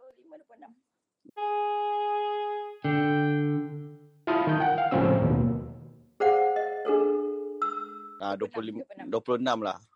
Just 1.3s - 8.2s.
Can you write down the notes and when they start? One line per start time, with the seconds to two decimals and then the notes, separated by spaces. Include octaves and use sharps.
1.37 G#4
2.85 D3 G5
4.27 E4 F4 F5 A5 D#6
4.47 D#3 G6
4.60 F#5 G5
4.78 F5
4.91 C#2 A2 F3 C4 C#4 E6
5.22 D#2 B2
6.20 G#4 C5 D5 F5 F#5
6.56 D#5
6.85 D4 G#4 A4 C#5
7.62 E6